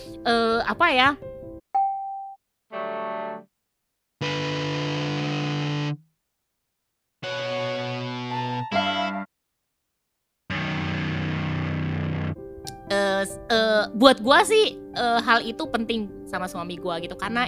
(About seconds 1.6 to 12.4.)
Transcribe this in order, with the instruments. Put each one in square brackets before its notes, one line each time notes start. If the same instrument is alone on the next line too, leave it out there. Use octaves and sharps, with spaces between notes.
[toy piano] G5
[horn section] D3 F#3 G3 A3
[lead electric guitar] D3 B4
[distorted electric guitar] B2 F#5 [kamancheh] C#5
[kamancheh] A5 A#5
[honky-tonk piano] G2 E5 F5 [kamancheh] D4 [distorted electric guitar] E4
[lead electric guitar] F#2 D#3